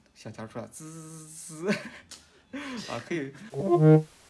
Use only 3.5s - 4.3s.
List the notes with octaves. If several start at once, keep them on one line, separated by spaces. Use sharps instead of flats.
C#3
G3
F4
D#3